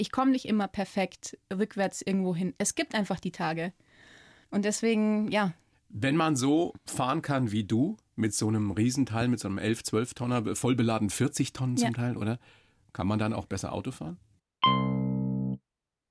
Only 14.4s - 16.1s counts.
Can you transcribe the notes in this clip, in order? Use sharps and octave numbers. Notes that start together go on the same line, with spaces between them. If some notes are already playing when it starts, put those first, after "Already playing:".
C2 C6